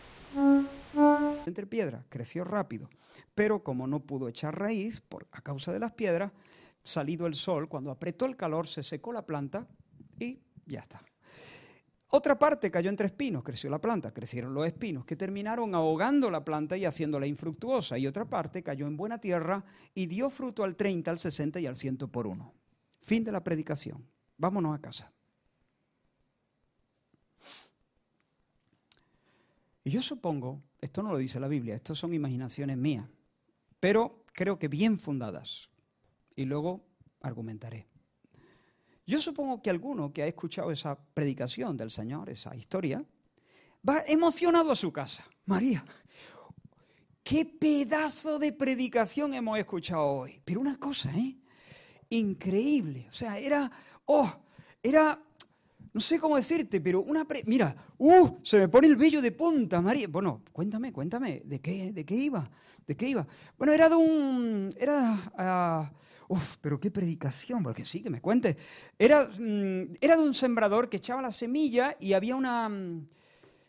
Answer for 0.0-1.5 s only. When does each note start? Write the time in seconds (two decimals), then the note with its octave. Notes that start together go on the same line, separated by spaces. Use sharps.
0.33 C#4
0.96 D4